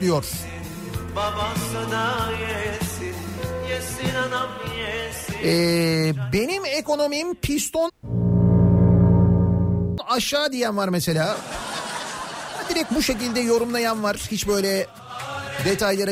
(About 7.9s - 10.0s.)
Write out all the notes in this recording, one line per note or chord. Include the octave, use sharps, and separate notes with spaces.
A#1 F#2